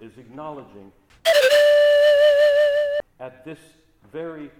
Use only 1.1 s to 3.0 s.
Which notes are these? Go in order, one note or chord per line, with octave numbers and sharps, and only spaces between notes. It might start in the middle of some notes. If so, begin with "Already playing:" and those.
E5
D5
C5
D5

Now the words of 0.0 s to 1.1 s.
is acknowledging